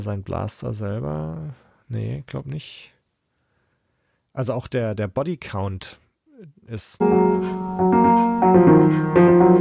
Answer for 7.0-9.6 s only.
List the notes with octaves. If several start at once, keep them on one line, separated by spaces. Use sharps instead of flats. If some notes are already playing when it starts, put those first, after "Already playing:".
Already playing: F#3 G#3 A#3
F#3
F#3
A#3
A#3
F#3
F3
D#3
F3
F3
F#3